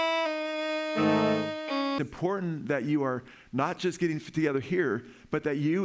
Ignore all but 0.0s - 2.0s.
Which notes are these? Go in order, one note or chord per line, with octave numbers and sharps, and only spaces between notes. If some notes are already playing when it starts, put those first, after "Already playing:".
Already playing: E4
D#4
G#2 D#3 A3
C#4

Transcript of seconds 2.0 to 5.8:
important that you are not just getting together here, but that you